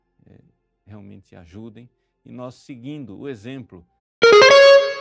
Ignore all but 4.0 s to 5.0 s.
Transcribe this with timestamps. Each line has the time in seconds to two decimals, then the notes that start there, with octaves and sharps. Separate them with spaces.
4.23 A#4
4.32 G#4
4.42 C5
4.51 C#5